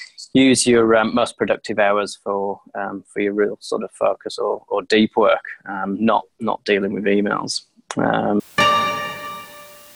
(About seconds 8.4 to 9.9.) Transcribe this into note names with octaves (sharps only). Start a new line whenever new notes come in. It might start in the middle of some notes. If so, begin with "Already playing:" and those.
D5 A#5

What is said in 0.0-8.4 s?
use your um, most productive hours for um, for your real sort of focus or, or deep work um, not not dealing with emails